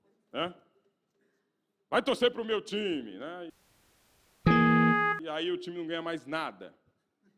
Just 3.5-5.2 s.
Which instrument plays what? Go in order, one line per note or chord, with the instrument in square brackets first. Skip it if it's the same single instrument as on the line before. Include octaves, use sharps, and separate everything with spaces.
[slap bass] E3 A#3 [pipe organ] G#4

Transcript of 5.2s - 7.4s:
E aí o time não ganha mais nada.